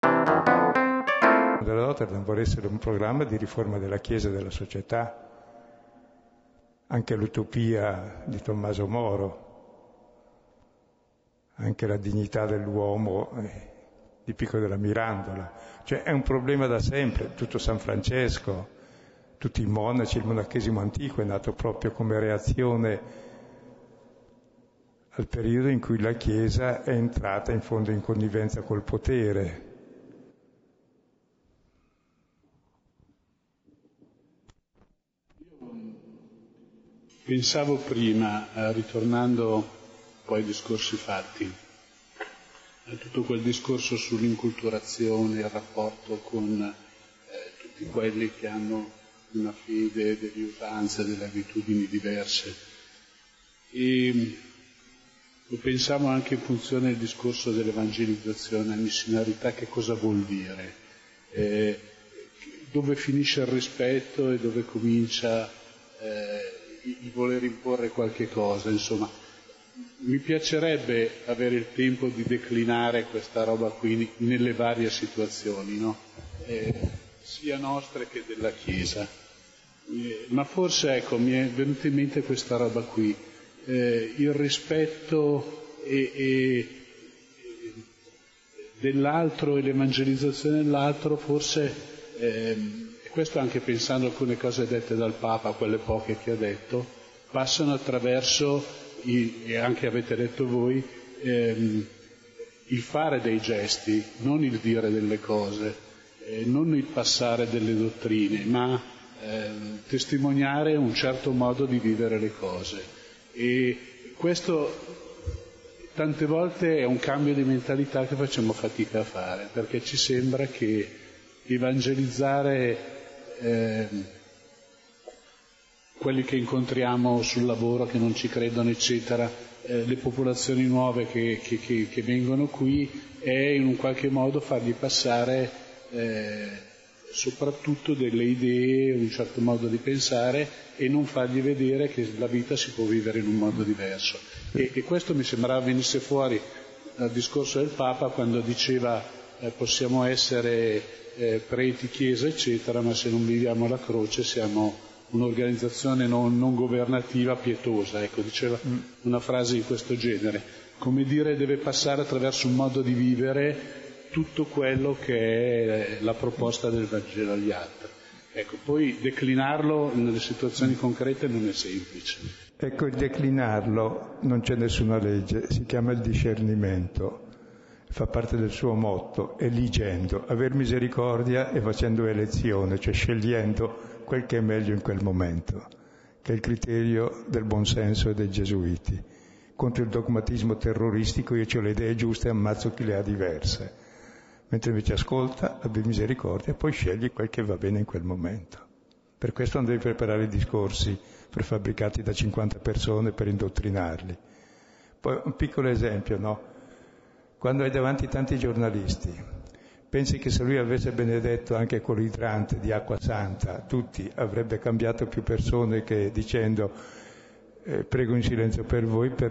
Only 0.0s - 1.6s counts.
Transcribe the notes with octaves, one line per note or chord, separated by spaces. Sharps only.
C3 E3 D4
F#2 D#3 E3
F2 D3 E3 B3
C4
C#5 D5
A3 A#3 C4 D4 E4 F4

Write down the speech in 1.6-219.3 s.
della Rotterdam vuole essere un programma di riforma della Chiesa e della società, anche l'utopia di Tommaso Moro, anche la dignità dell'uomo eh, di Pico della Mirandola. Cioè è un problema da sempre, tutto San Francesco, tutti i monaci, il monachesimo antico è nato proprio come reazione al periodo in cui la Chiesa è entrata in fondo in connivenza col potere. Pensavo prima, eh, ritornando poi discorsi fatti, a tutto quel discorso sull'inculturazione, il rapporto con eh, tutti quelli che hanno una fede, delle usanze, delle abitudini diverse. E lo pensiamo anche in funzione del discorso dell'evangelizzazione, la missionarità, che cosa vuol dire? Eh, dove finisce il rispetto e dove comincia eh, il voler imporre qualche cosa, insomma. Mi piacerebbe avere il tempo di declinare questa roba qui nelle varie situazioni, no? eh, sia nostre che della Chiesa. Eh, ma forse, ecco, mi è venuta in mente questa roba qui eh, il rispetto e, e, dell'altro e l'evangelizzazione dell'altro, forse, ehm, questo anche pensando a alcune cose dette dal Papa, quelle poche che ha detto, passano attraverso, e anche avete detto voi, ehm, il fare dei gesti, non il dire delle cose, eh, non il passare delle dottrine, ma eh, testimoniare un certo modo di vivere le cose. E questo tante volte è un cambio di mentalità che facciamo fatica a fare, perché ci sembra che evangelizzare eh, quelli che incontriamo sul lavoro, che non ci credono, eccetera, eh, le popolazioni nuove che, che, che, che, vengono qui, è in un qualche modo fargli passare eh, soprattutto delle idee, un certo modo di pensare e non fargli vedere che la vita si può vivere in un modo diverso. E, e questo mi sembrava venisse fuori dal discorso del Papa quando diceva eh, possiamo essere eh, preti, chiesa, eccetera, ma se non viviamo la croce siamo un'organizzazione non, non governativa pietosa, ecco, diceva mm. una frase di questo genere. Come dire, deve passare attraverso un modo di vivere tutto quello che è la proposta del Vangelo agli altri. Ecco, poi declinarlo nelle situazioni concrete non è semplice. Ecco, il declinarlo non c'è nessuna legge, si chiama il discernimento, fa parte del suo motto, eligendo, aver misericordia e facendo elezione, cioè scegliendo quel che è meglio in quel momento, che è il criterio del buonsenso dei gesuiti. Contro il dogmatismo terroristico io ho le idee giuste e ammazzo chi le ha diverse, mentre invece ascolta, abbia misericordia e poi scegli quel che va bene in quel momento. Per questo non devi preparare discorsi prefabbricati da 50 persone per indottrinarli. Poi un piccolo esempio, no? Quando hai davanti tanti giornalisti, Pensi che se lui avesse benedetto anche con l'idrante di acqua santa, tutti, avrebbe cambiato più persone che dicendo eh, prego in silenzio per voi per